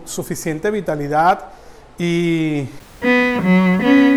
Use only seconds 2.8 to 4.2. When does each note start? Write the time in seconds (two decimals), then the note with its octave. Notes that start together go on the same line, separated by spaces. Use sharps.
3.03 B3
3.43 F#3
3.83 B3 C#4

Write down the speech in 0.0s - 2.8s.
suficiente vitalidad y